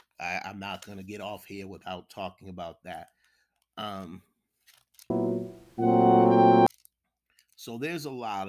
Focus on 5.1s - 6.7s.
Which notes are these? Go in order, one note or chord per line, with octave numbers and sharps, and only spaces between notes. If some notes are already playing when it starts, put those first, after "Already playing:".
Already playing: A#2 F#3 B3 E4
A#2 F#3 A3 C4 F#5
G5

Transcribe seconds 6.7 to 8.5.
so there's a lot